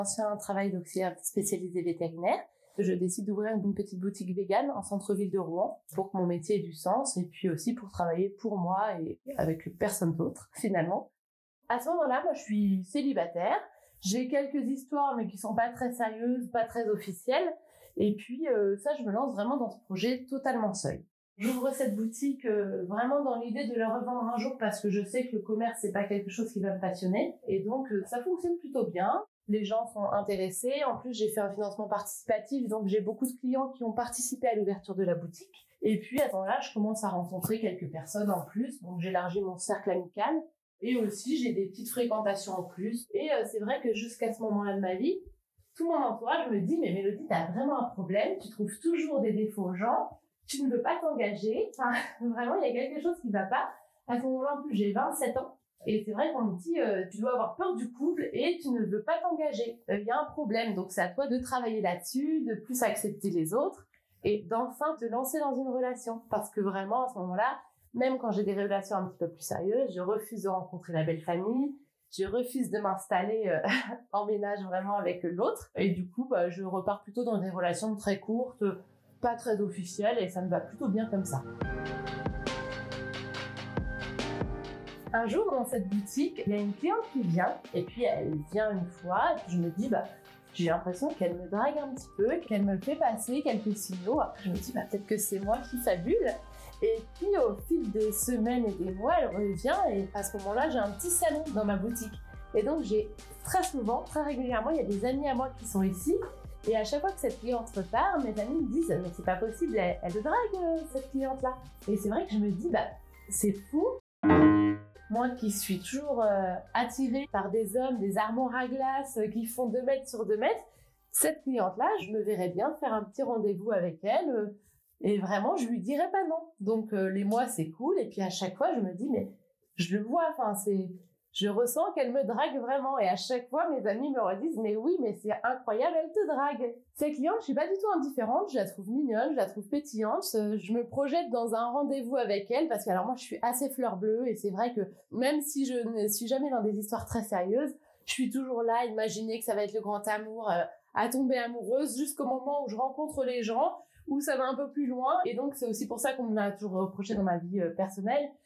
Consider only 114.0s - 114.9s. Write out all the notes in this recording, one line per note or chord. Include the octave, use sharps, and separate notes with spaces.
G#2
F2
D#3
G#2